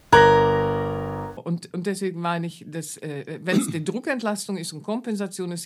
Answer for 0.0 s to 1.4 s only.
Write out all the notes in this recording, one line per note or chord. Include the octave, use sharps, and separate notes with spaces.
G1 A#4 A#5 D6 F#6 G#6 A#6